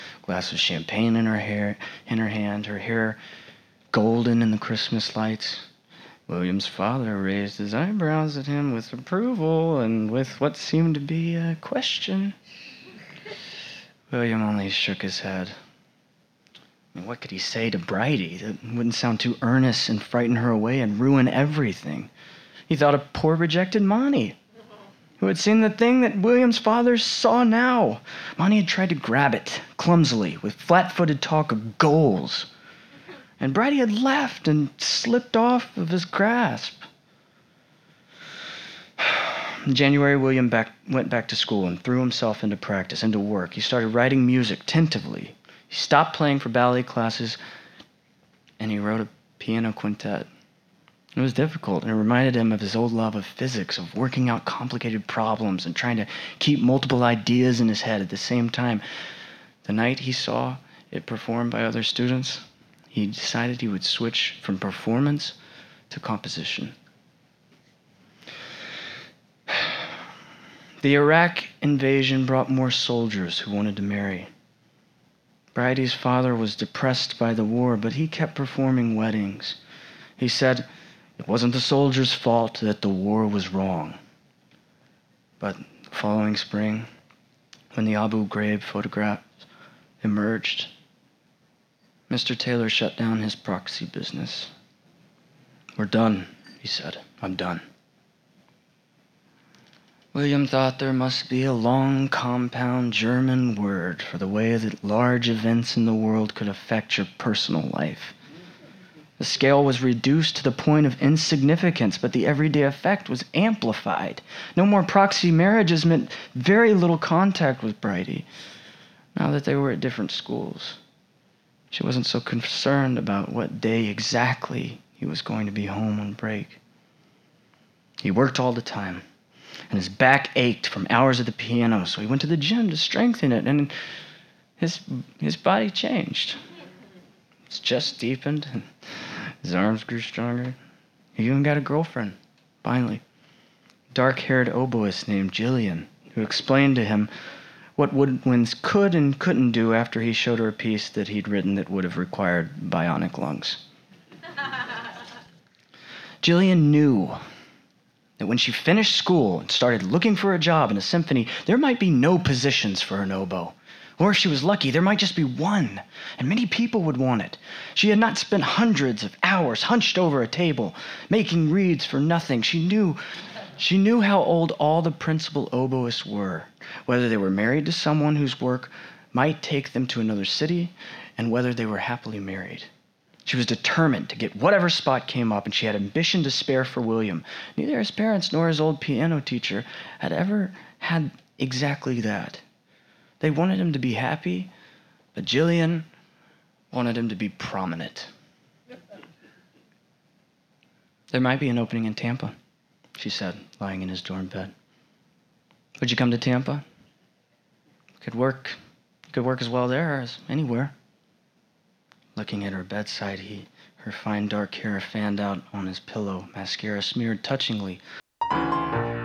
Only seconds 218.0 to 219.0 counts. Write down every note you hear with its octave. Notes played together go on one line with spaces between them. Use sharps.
A#5
D2 C#3 E3 B5
C6
A#1 A#2